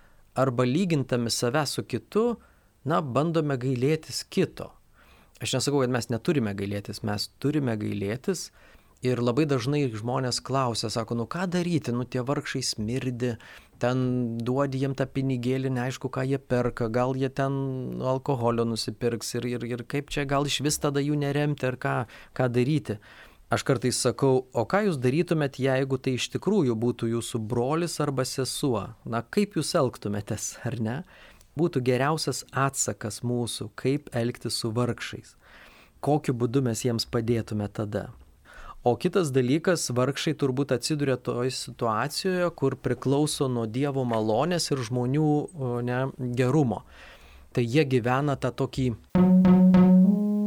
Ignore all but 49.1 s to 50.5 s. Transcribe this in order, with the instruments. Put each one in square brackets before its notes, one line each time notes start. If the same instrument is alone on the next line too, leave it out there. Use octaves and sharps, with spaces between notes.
[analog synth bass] F#3
F#3
F#3
G#3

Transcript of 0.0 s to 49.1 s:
arba lygintami save su kitu, na, bandome gailėtis kito. Aš nesakau, kad mes neturime gailėtis, mes turime gailėtis, Ir labai dažnai žmonės klausia, sako, nu ką daryti, nu tie vargšai smirdi, ten duodi jiem tą pinigėlį, neaišku, ką jie perka, gal jie ten alkoholio nusipirks ir, ir, ir kaip čia gal iš vis tada jų neremti ar ką, ką daryti. Aš kartais sakau, o ką jūs darytumėt, jeigu tai iš tikrųjų būtų jūsų brolis arba sesuo? Na, kaip jūs elgtumėtės, ar ne? Būtų geriausias atsakas mūsų, kaip elgtis su vargšais. Kokiu būdu mes jiems padėtume tada. O kitas dalykas, vargšai turbūt atsiduria toje situacijoje, kur priklauso nuo Dievo malonės ir žmonių ne, gerumo. Tai jie gyvena tą tokį,